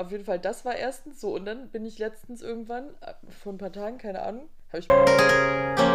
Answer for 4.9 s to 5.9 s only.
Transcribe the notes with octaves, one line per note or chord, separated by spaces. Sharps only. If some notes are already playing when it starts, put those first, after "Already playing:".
Already playing: C#3 G3 C#4 C5 F5
A#4
G#4
A#4
F3 A#3 C#4 G4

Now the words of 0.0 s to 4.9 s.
Auf jeden Fall, das war erstens so. Und dann bin ich letztens irgendwann, äh, vor ein paar Tagen, keine Ahnung, habe ich